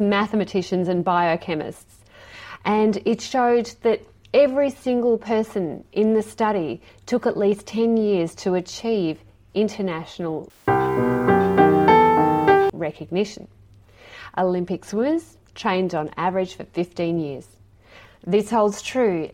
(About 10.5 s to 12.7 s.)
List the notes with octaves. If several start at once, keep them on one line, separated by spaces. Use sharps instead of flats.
C2 G4
B2
F#2 G4
D#3 G4
E2 A4
D#3
G4